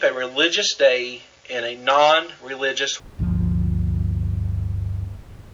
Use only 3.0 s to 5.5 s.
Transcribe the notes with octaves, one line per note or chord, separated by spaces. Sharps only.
G1 D2 A#2 F3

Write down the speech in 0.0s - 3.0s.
a religious day in a non religious